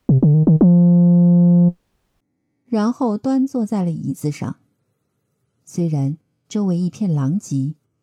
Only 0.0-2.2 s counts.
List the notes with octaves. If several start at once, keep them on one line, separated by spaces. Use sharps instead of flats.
C3
D3
D#3
D#3
F3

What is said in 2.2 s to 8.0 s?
然后端坐在了椅子上。虽然周围一片狼藉，